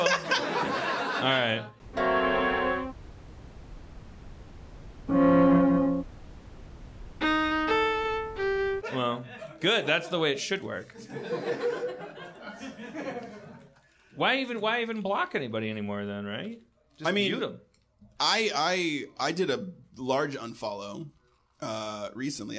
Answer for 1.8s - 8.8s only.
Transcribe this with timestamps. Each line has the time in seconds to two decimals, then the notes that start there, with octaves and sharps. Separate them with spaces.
1.97 F#3 A3 A#3 C4 C#5
5.11 F3 C#4
7.21 D#4
7.67 A4
8.37 G4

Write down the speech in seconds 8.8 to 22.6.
Well, good. That's the way it should work. Why even why even block anybody anymore then? Right? Just I mean- mute them. I I I did a large unfollow uh, recently.